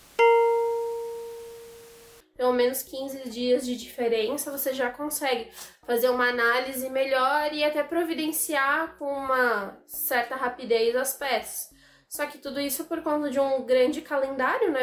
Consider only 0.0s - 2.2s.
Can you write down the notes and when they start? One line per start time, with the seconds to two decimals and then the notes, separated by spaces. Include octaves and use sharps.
0.19 A#4 A#5 C7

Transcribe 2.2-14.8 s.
pelo menos 15 dias de diferença, você já consegue fazer uma análise melhor e até providenciar com uma certa rapidez as peças. Só que tudo isso por conta de um grande calendário, né?